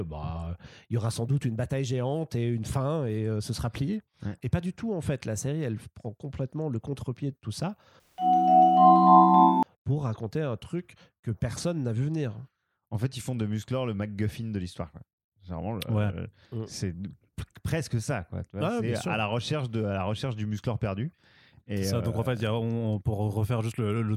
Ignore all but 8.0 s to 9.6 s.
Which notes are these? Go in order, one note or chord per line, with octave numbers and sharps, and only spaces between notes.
F#3 C4 E4 F#5
F#5
E5
F#5
F#3 C4 E4 C6
B5
C6
A5
B5
A3 C4 F#4 A5